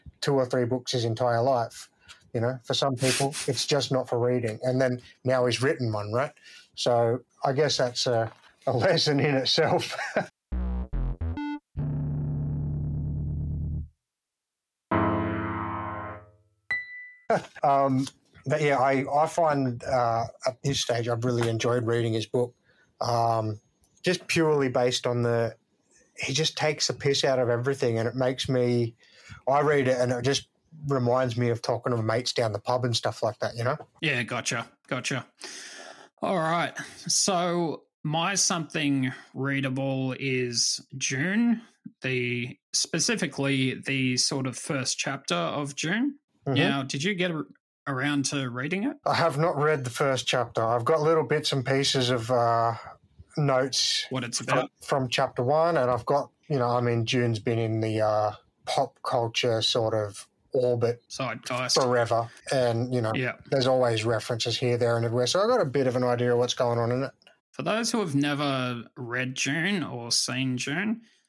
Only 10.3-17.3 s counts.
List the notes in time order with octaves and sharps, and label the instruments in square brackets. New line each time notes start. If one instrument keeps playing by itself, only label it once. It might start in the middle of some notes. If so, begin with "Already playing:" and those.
[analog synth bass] B1
F1
E2
D4
[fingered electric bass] D#1 D3 A#3 C4
[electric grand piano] F2 G#2 E4
B6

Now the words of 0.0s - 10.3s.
two or three books his entire life. You know, for some people, it's just not for reading. And then now he's written one, right? So I guess that's a a lesson in itself.